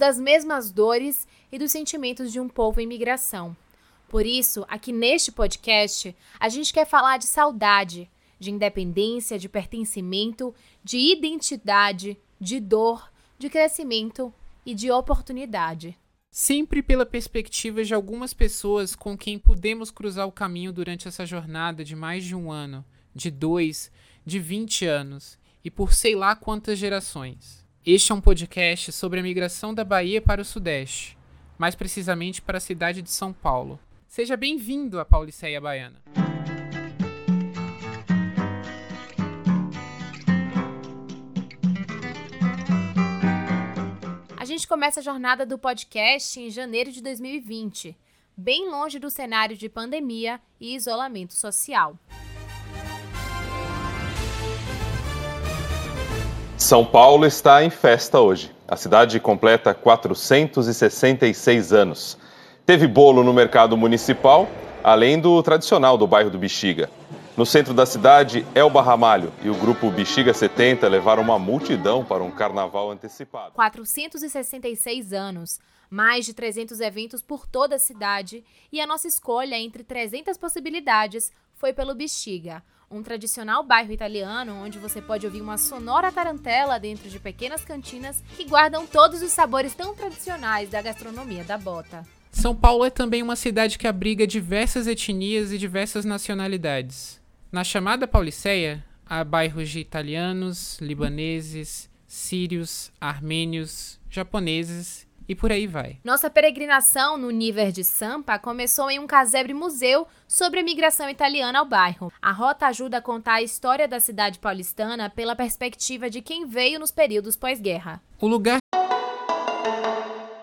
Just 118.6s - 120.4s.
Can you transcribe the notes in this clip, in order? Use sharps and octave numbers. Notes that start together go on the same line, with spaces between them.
F#4
B4
E4
F5
A3
A3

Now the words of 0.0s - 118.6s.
das mesmas dores e dos sentimentos de um povo em migração. Por isso, aqui neste podcast, a gente quer falar de saudade, de independência, de pertencimento, de identidade, de dor, de crescimento e de oportunidade. Sempre pela perspectiva de algumas pessoas com quem pudemos cruzar o caminho durante essa jornada de mais de um ano, de dois, de vinte anos e por sei lá quantas gerações. Este é um podcast sobre a migração da Bahia para o Sudeste, mais precisamente para a cidade de São Paulo. Seja bem-vindo à Pauliceia Baiana. A gente começa a jornada do podcast em janeiro de 2020, bem longe do cenário de pandemia e isolamento social. São Paulo está em festa hoje. A cidade completa 466 anos. Teve bolo no mercado municipal, além do tradicional do bairro do Bexiga. No centro da cidade, Elba Ramalho e o grupo Bexiga 70 levaram uma multidão para um carnaval antecipado. 466 anos, mais de 300 eventos por toda a cidade e a nossa escolha entre 300 possibilidades foi pelo Bexiga, um tradicional bairro italiano onde você pode ouvir uma sonora tarantela dentro de pequenas cantinas que guardam todos os sabores tão tradicionais da gastronomia da bota. São Paulo é também uma cidade que abriga diversas etnias e diversas nacionalidades. Na chamada Pauliceia, há bairros de italianos, libaneses, sírios, armênios, japoneses e por aí vai. Nossa peregrinação no Niver de Sampa começou em um casebre museu sobre a migração italiana ao bairro. A rota ajuda a contar a história da cidade paulistana pela perspectiva de quem veio nos períodos pós-guerra. O lugar